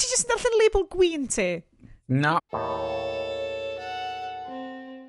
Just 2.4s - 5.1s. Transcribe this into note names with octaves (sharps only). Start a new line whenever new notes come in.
D#2 A2 A4 C#5
A4 F#5
C4